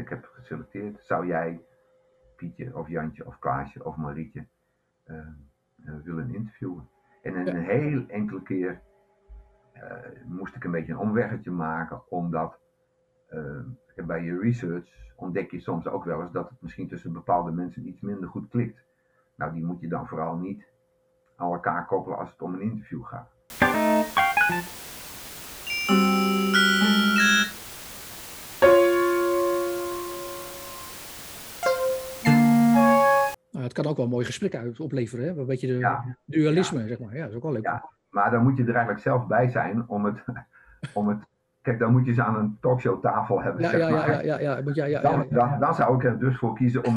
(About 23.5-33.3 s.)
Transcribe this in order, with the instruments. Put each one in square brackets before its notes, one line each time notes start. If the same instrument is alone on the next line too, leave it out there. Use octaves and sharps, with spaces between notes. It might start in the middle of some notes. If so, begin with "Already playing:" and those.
[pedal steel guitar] B3 D4 G4 C5 D5
A3 D#4
F5 G5 C#6
G#5 F#6
F3 A5
[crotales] D7 F7
[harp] G3 C4 F#4 [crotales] E6
[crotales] F6 F#6 B6
[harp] G#3 A4
[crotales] G#6 A#6 E7
[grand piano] F4 C#5
[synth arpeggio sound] C5 F5
[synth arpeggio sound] D3 A5 C7 [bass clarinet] A#3
[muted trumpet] C#5 [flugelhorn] G#5